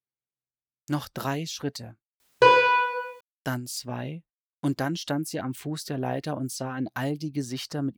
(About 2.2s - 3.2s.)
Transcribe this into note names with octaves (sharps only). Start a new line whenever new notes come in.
B4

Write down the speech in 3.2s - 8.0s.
dann zwei, und dann stand sie am Fuß der Leiter und sah in all die Gesichter mit